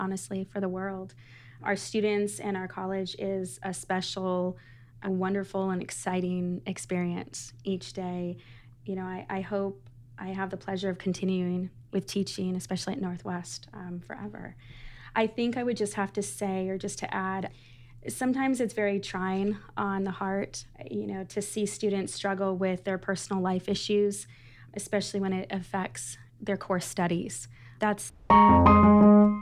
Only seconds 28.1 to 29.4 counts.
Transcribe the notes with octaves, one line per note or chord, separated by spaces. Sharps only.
G#3 A#5 C#6
F2
G#3 C6 D#6
G#3
G#3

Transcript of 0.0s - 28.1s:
honestly for the world. Our students and our college is a special, a wonderful, and exciting experience each day. You know, I, I hope I have the pleasure of continuing with teaching, especially at Northwest, um, forever. I think I would just have to say, or just to add, sometimes it's very trying on the heart, you know, to see students struggle with their personal life issues, especially when it affects their core studies. That's